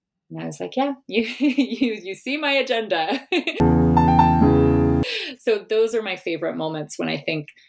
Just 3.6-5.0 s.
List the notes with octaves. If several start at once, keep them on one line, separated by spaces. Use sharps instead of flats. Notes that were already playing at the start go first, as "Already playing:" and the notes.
Already playing: E2 C#3 E3 A5
A5
G5
A5
E2 C#3 E3